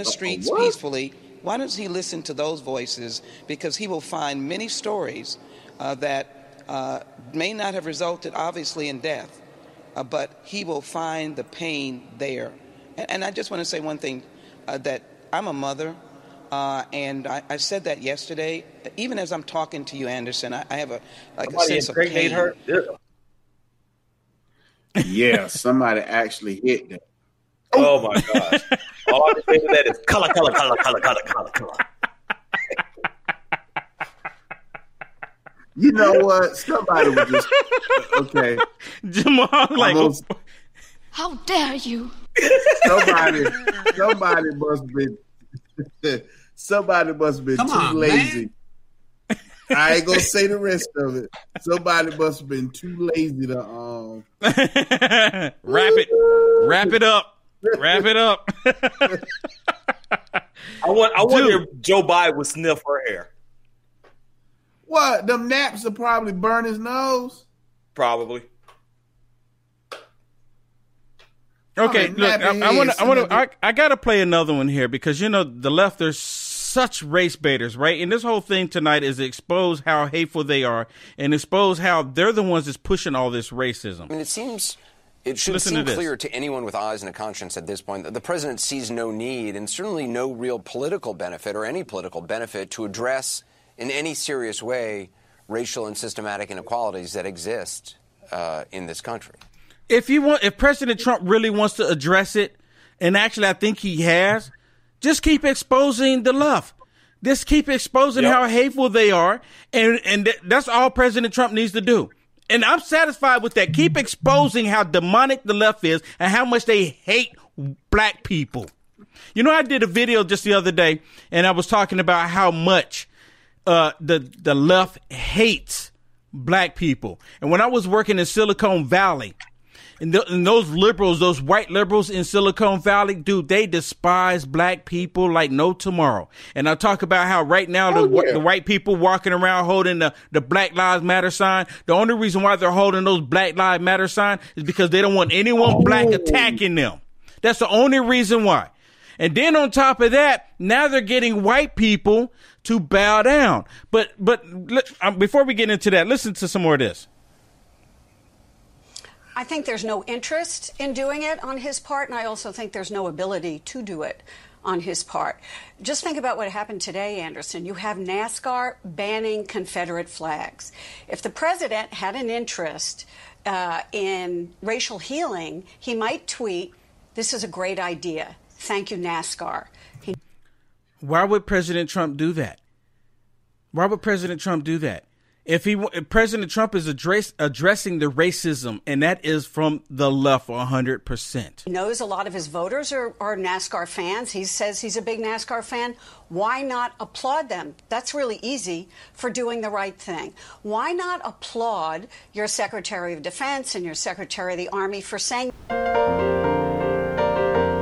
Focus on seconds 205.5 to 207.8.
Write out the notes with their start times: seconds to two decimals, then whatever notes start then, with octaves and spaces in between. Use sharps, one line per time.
205.70 A#3 C5 F5
205.86 F5
205.94 A#4 D5
206.07 F2
206.19 G4 C5
206.43 D3 A#4
206.80 D4 G4 C5
207.17 A#3 A#4 D5
207.35 G4 C5
207.55 F2 A#4